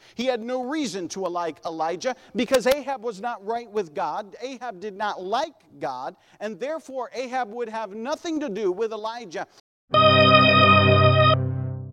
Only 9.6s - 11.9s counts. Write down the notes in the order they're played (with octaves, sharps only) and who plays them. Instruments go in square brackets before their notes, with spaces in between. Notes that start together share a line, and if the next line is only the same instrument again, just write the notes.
[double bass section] G2 C3 [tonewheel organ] D#5 D#6